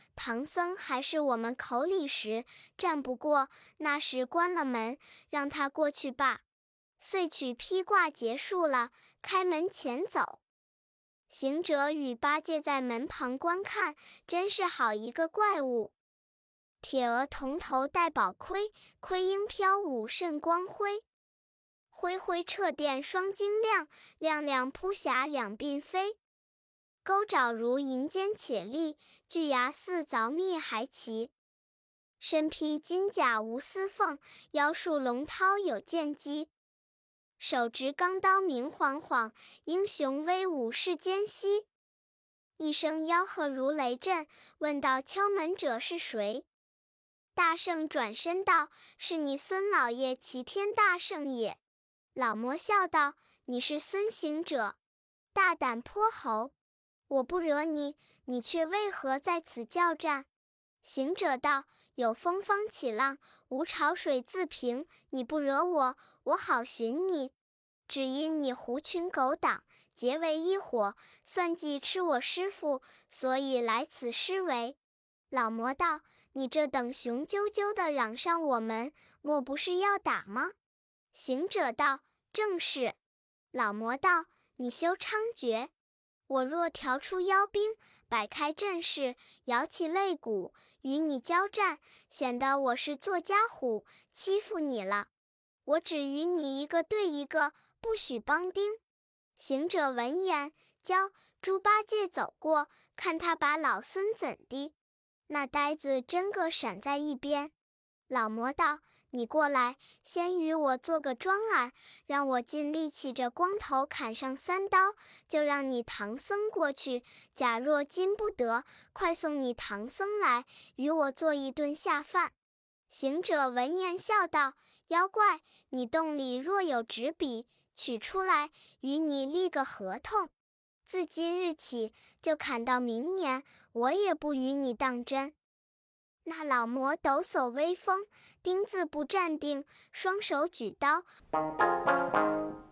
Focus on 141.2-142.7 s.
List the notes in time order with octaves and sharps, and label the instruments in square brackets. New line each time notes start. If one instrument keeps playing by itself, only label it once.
[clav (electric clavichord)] D#3
F2 F4 G#4 A#4
F3 C#4 E4
G#2 D#3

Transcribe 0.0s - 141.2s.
唐僧还是我们口里时；战不过，那时关了门，让他过去罢。遂取披挂结束了，开门前走。行者与八戒在门旁观看，真是好一个怪物！铁额铜头戴宝盔，盔缨飘舞甚光辉。恢恢掣电双晶亮，亮亮扑霞两鬓飞。钩爪如银尖且利，巨牙似凿蜜还齐。身披金甲无丝缝，腰束龙绦有剑机。手执钢刀明晃晃，英雄威武世间稀。一声吆喝如雷震，问道：敲门者是谁？大圣转身道：是你孙老爷齐天大圣也。老魔笑道：“你是孙行者，大胆泼猴！我不惹你，你却为何在此叫战？”行者道：“有风方起浪，无潮水自平。你不惹我，我好寻你。只因你狐群狗党结为一伙，算计吃我师傅，所以来此施为。”老魔道：“你这等雄赳赳的嚷上我们，莫不是要打吗？”行者道：“正是。”老魔道：“你休猖獗。我若调出妖兵，摆开阵势，摇起擂鼓，与你交战，显得我是做家虎，欺负你了。我只与你一个对一个，不许帮丁。行者闻言，教猪八戒走过，看他把老孙怎的。那呆子真个闪在一边。老魔道。你过来，先与我做个庄儿，让我尽力起着光头砍上三刀，就让你唐僧过去。假若禁不得，快送你唐僧来，与我做一顿下饭。行者闻言笑道：“妖怪，你洞里若有纸笔，取出来，与你立个合同。自今日起，就砍到明年，我也不与你当真。”那老魔抖擞威风，丁字不站定，双手举刀